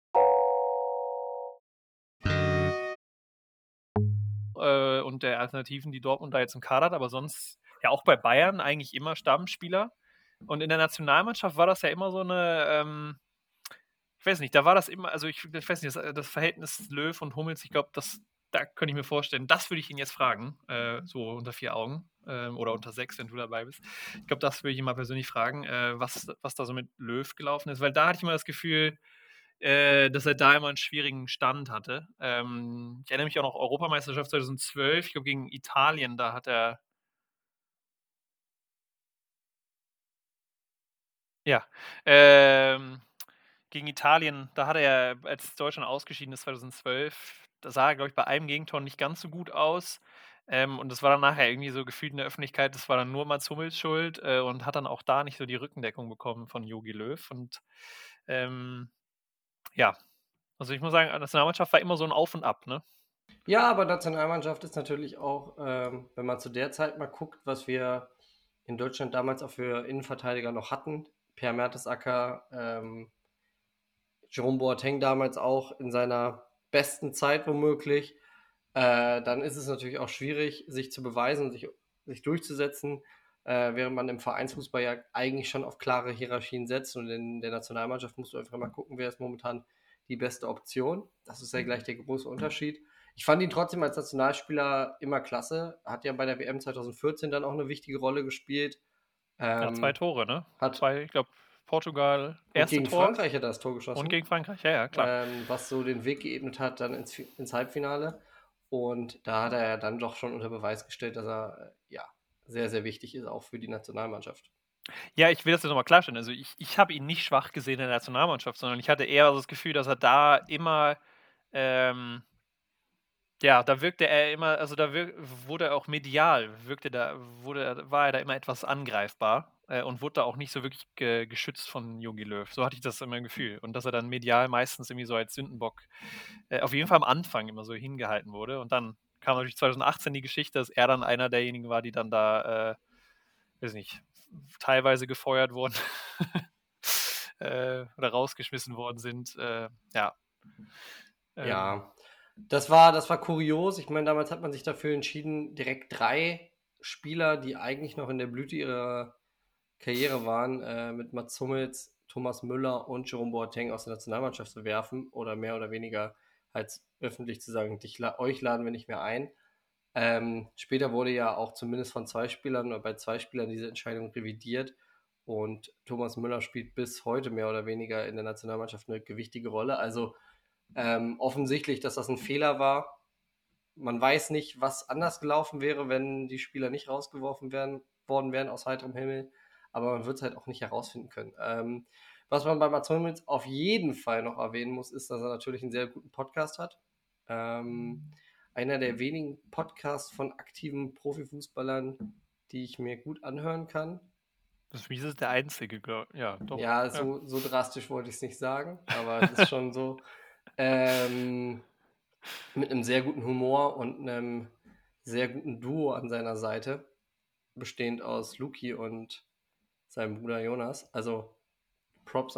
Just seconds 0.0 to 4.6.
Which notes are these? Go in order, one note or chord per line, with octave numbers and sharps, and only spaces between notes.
B4 C#5 F5 F#5 G#5 A#5
F#2 D3 F#4 D#5
G#2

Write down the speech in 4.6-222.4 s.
äh, und der Alternativen, die Dortmund da jetzt im Kader hat, aber sonst ja auch bei Bayern eigentlich immer Stammspieler. Und in der Nationalmannschaft war das ja immer so eine, ähm, ich weiß nicht, da war das immer, also ich, ich weiß nicht, das, das, Verhältnis Löw und Hummels, ich glaube, das, da könnte ich mir vorstellen, das würde ich ihn jetzt fragen, äh, so unter vier Augen äh, oder unter sechs, wenn du dabei bist. Ich glaube, das würde ich ihn mal persönlich fragen, äh, was, was da so mit Löw gelaufen ist, weil da hatte ich immer das Gefühl, äh, dass er da immer einen schwierigen Stand hatte. Ähm, ich erinnere mich auch noch Europameisterschaft 2012, ich glaube gegen Italien, da hat er Ja, ähm, gegen Italien, da hat er als Deutschland ausgeschieden ist 2012, da sah er, glaube ich, bei einem Gegentor nicht ganz so gut aus. Ähm, und das war dann nachher irgendwie so gefühlt in der Öffentlichkeit, das war dann nur Mats Hummels Schuld äh, und hat dann auch da nicht so die Rückendeckung bekommen von Jogi Löw. Und ähm, ja, also ich muss sagen, Nationalmannschaft war immer so ein Auf und Ab, ne? Ja, aber Nationalmannschaft ist natürlich auch, ähm, wenn man zu der Zeit mal guckt, was wir in Deutschland damals auch für Innenverteidiger noch hatten, Per Mertesacker, ähm, Jerome Boateng damals auch in seiner besten Zeit womöglich, äh, dann ist es natürlich auch schwierig, sich zu beweisen, sich, sich durchzusetzen, äh, während man im Vereinsfußball ja eigentlich schon auf klare Hierarchien setzt. Und in der Nationalmannschaft musst du einfach mal gucken, wer ist momentan die beste Option. Das ist ja gleich der große Unterschied. Ich fand ihn trotzdem als Nationalspieler immer klasse. Hat ja bei der WM 2014 dann auch eine wichtige Rolle gespielt. Ähm, ja, zwei Tore, ne? Hat zwei, ich glaube, Portugal erste und gegen Tor. Frankreich hat er das Tor geschossen. Und gegen Frankreich, ja, ja, klar. Ähm, was so den Weg geebnet hat dann ins, ins, Halbfinale. Und da hat er ja dann doch schon unter Beweis gestellt, dass er äh, ja sehr, sehr wichtig ist, auch für die Nationalmannschaft. Ja, ich will das jetzt nochmal klarstellen. Also ich, ich habe ihn nicht schwach gesehen in der Nationalmannschaft, sondern ich hatte eher das Gefühl, dass er da immer ähm, ja, da wirkte er immer, also da wirk, wurde er auch medial, wirkte da, wurde, war er da immer etwas angreifbar äh, und wurde da auch nicht so wirklich ge geschützt von Jogi Löw. So hatte ich das immer im Gefühl. Und dass er dann medial meistens irgendwie so als Sündenbock äh, auf jeden Fall am Anfang immer so hingehalten wurde. Und dann kam natürlich 2018 die Geschichte, dass er dann einer derjenigen war, die dann da, äh, weiß nicht, teilweise gefeuert wurden äh, oder rausgeschmissen worden sind. Äh, ja. Ähm, ja, das war, das war kurios. Ich meine, damals hat man sich dafür entschieden, direkt drei Spieler, die eigentlich noch in der Blüte ihrer Karriere waren, äh, mit Mats Hummels, Thomas Müller und Jerome Boateng aus der Nationalmannschaft zu werfen oder mehr oder weniger halt öffentlich zu sagen, dich, euch laden wir nicht mehr ein. Ähm, später wurde ja auch zumindest von zwei Spielern oder bei zwei Spielern diese Entscheidung revidiert und Thomas Müller spielt bis heute mehr oder weniger in der Nationalmannschaft eine gewichtige Rolle. Also ähm, offensichtlich, dass das ein Fehler war. Man weiß nicht, was anders gelaufen wäre, wenn die Spieler nicht rausgeworfen werden, worden wären aus heiterem Himmel. Aber man wird es halt auch nicht herausfinden können. Ähm, was man bei Mats Hummels auf jeden Fall noch erwähnen muss, ist, dass er natürlich einen sehr guten Podcast hat. Ähm, einer der wenigen Podcasts von aktiven Profifußballern, die ich mir gut anhören kann. Das ist, ist der einzige, ja, doch. Ja, so, so drastisch wollte ich es nicht sagen, aber es ist schon so. Ähm, mit einem sehr guten Humor und einem sehr guten Duo an seiner Seite, bestehend aus Luki und seinem Bruder Jonas. Also Props